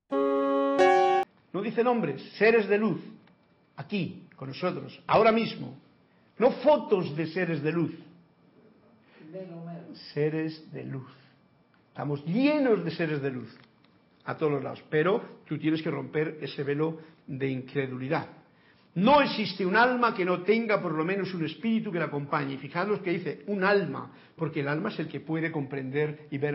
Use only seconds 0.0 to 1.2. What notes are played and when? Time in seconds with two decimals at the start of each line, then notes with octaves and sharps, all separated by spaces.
0.12 C#4 G#4
0.79 F#4 C#5 G5